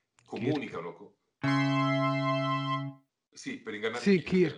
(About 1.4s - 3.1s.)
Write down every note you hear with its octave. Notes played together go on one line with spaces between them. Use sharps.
C#3 E5 C6